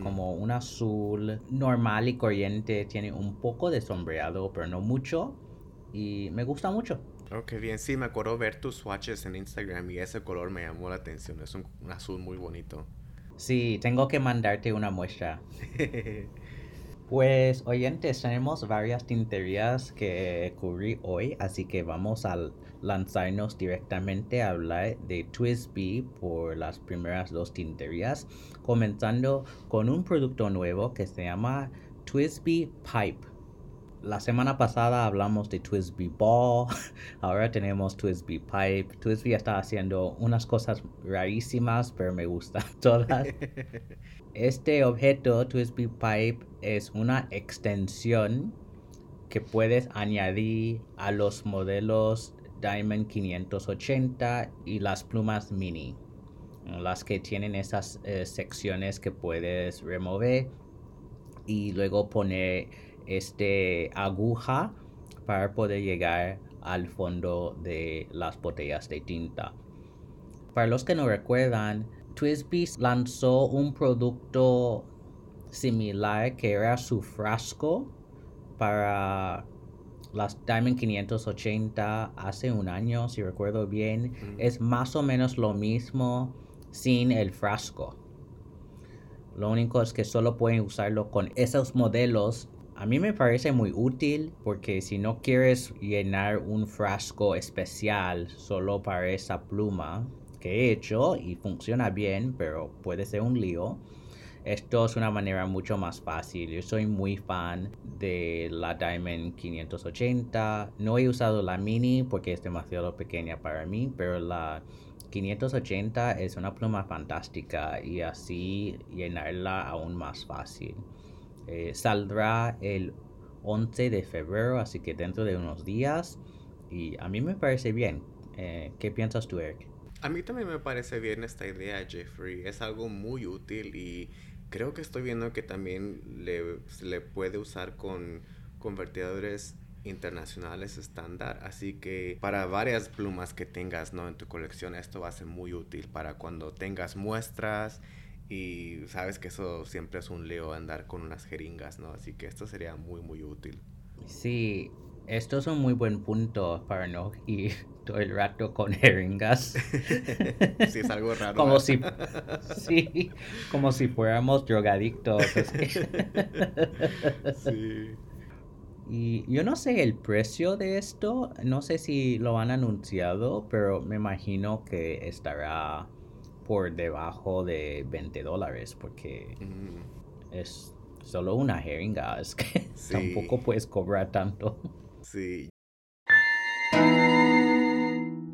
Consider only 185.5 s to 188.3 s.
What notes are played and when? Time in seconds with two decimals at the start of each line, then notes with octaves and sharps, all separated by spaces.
186.10 A#5 A6 C7
186.72 E3 B3 D#4 E4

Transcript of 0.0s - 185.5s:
como un azul normal y corriente, tiene un poco de sombreado, pero no mucho. Y me gusta mucho. Ok, bien, sí, me acuerdo ver tus swatches en Instagram y ese color me llamó la atención. Es un azul muy bonito. Sí, tengo que mandarte una muestra. Pues oyentes, tenemos varias tinterías que cubrir hoy, así que vamos a lanzarnos directamente a hablar de Twisby por las primeras dos tinterías, comenzando con un producto nuevo que se llama Twisby Pipe. La semana pasada hablamos de Twisby Ball, ahora tenemos Twisby Pipe. Twisby está haciendo unas cosas rarísimas, pero me gustan todas. Este objeto Twisby Pipe es una extensión que puedes añadir a los modelos Diamond 580 y las plumas mini, las que tienen esas eh, secciones que puedes remover y luego poner este aguja para poder llegar al fondo de las botellas de tinta. Para los que no recuerdan, Twisby lanzó un producto similar que era su frasco para las Diamond 580 hace un año, si recuerdo bien. Es más o menos lo mismo sin el frasco. Lo único es que solo pueden usarlo con esos modelos a mí me parece muy útil porque si no quieres llenar un frasco especial solo para esa pluma que he hecho y funciona bien, pero puede ser un lío. Esto es una manera mucho más fácil. Yo soy muy fan de la Diamond 580. No he usado la Mini porque es demasiado pequeña para mí, pero la 580 es una pluma fantástica y así llenarla aún más fácil. Eh, saldrá el 11 de febrero, así que dentro de unos días. Y a mí me parece bien. Eh, ¿Qué piensas tú, Eric? A mí también me parece bien esta idea, Jeffrey. Es algo muy útil y creo que estoy viendo que también le, se le puede usar con convertidores internacionales estándar así que para varias plumas que tengas no en tu colección esto va a ser muy útil para cuando tengas muestras y sabes que eso siempre es un leo andar con unas jeringas, ¿no? Así que esto sería muy, muy útil. Sí, esto es un muy buen punto para no ir todo el rato con jeringas. sí, es algo raro. como si, sí, como si fuéramos drogadictos. sí. Y yo no sé el precio de esto, no sé si lo han anunciado, pero me imagino que estará por debajo de 20 dólares porque mm. es solo una jeringa, es que tampoco puedes cobrar tanto. Sí,